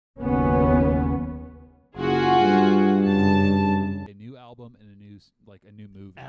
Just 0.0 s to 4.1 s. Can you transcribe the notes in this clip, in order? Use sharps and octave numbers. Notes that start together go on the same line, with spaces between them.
F#1 D#2 B3 C#4
F#1 F4 F#4 G#4
G2
F#2 C#3 A5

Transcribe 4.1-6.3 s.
a new album and a new like a new movie, and